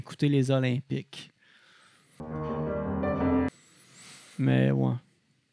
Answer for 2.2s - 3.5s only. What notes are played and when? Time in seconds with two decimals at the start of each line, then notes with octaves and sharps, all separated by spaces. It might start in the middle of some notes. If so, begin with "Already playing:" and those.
Already playing: D#2
2.31 D#3
2.49 D#2
2.67 G3
2.85 F1
3.03 D3 D5
3.20 F2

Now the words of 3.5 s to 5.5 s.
Mais ouais.